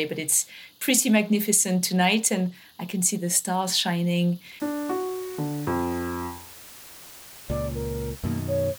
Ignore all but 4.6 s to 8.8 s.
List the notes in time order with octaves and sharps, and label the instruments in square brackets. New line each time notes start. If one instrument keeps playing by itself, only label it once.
[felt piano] D4
F#4
D3
F2
[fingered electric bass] C#2 A#2 [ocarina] D5
[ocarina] A#4
[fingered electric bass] F#2 B2 D#3 [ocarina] A#3
[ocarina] C#5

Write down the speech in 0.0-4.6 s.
but it's pretty magnificent tonight, and I can see the stars shining